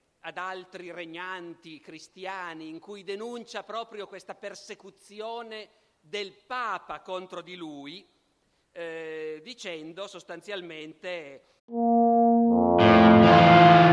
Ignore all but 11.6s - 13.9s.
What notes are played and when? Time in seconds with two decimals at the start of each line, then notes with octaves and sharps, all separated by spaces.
11.71 A#3
12.49 F2
12.80 A2
13.23 E3 F4